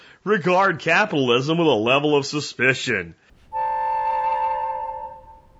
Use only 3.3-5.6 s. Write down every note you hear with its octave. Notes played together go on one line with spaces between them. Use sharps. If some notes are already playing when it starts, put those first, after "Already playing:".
C5 D5 A5 A#5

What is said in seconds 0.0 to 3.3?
regard capitalism with a level of suspicion.